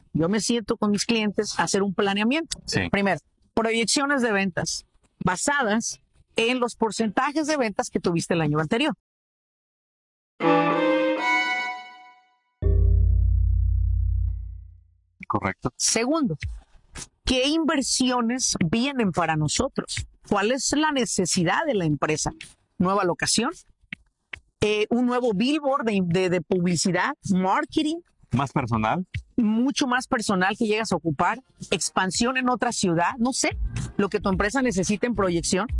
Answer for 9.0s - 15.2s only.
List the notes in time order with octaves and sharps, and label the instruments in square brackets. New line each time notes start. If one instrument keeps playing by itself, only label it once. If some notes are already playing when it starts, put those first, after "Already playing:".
[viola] E3 D4
D#4 C5
F#5 B5
[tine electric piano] A1 F2